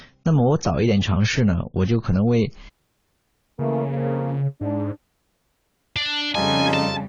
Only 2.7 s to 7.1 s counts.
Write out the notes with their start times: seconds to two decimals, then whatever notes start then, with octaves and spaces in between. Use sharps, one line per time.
3.59 C#3 E3 A3 A#3
3.90 F2 A#3
4.61 G#2 D4
5.96 D4
6.35 F2 C#3 G3 D#4 F4 A4 G#5
6.74 A5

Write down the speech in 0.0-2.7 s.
那么我早一点尝试呢，我就可能为